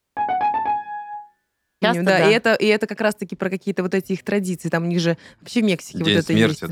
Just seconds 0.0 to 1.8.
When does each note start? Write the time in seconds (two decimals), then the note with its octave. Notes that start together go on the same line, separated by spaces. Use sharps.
0.17 G#5
0.29 F#5
0.41 G#5
0.54 A5
0.66 G#5